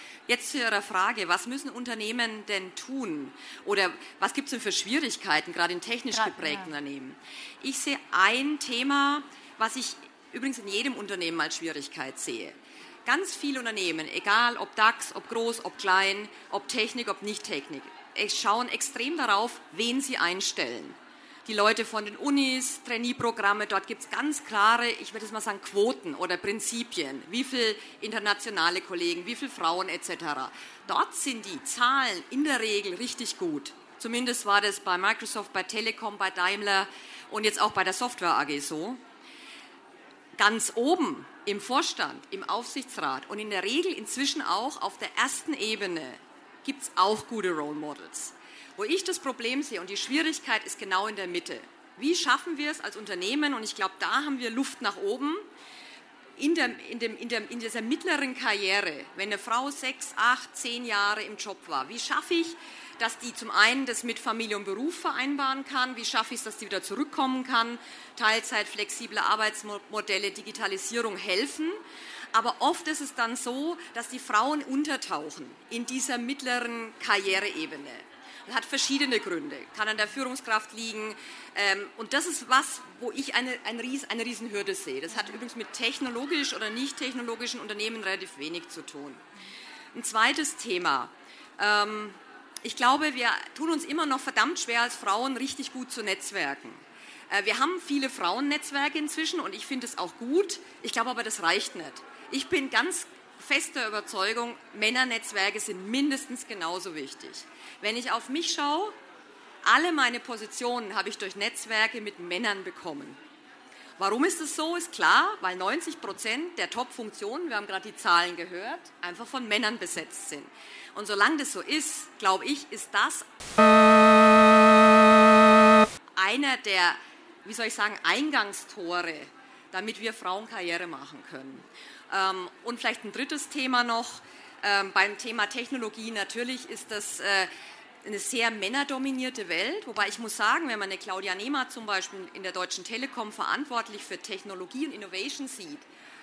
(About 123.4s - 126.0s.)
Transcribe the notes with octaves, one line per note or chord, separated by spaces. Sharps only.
A3 D#5